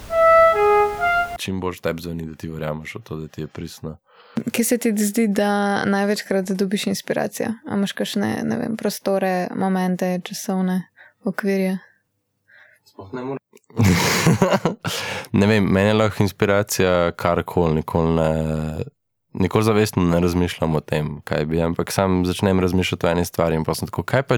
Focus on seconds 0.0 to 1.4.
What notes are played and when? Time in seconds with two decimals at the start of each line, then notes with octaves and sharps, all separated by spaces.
0.12 E5
0.53 G#4
0.99 F5